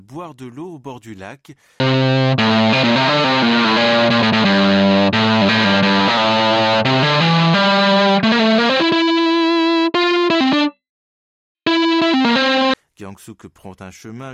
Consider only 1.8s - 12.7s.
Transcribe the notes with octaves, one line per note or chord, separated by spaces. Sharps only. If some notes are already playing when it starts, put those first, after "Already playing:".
Already playing: C3
A2
C3
A#2
C3
D3
C3
A#2
A2
A#2
A#2
A2
A2
G2
A2
G2
A2
G2
G2
A#2
A2
C3
D3
E3
G3
A3
A#3
A3
A#3
C4
E4
E4
F4
E4
C4
D4
E4
E4
C4
A#3
C4